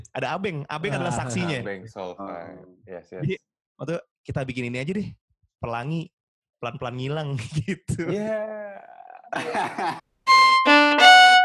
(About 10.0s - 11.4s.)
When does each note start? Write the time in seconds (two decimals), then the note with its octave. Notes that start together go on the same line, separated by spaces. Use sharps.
10.28 C6
10.66 D4
11.00 F#5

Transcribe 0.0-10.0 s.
ya? ada Abeng, Abeng adalah Ah, saksinya. Bang Soul Oh. Yes, yes. Jadi, waktu kita bikin ini aja deh. Pelangi pelan-pelan ngilang gitu. Iya.